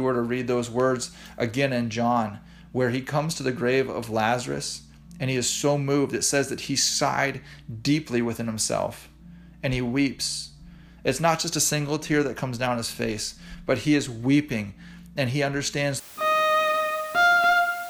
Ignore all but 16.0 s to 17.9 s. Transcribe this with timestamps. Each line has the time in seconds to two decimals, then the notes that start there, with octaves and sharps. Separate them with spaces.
16.20 D#5
17.15 F5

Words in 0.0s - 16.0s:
were to read those words again in John, where he comes to the grave of Lazarus and he is so moved, it says that he sighed deeply within himself and he weeps. It's not just a single tear that comes down his face, but he is weeping and he understands